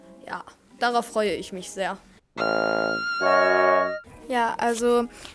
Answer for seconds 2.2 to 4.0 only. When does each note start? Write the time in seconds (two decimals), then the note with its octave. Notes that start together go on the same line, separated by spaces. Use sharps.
2.38 A1 F6
3.22 F#2 F#4 C#5 D#5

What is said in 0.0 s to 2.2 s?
Ja, darauf freue ich mich sehr.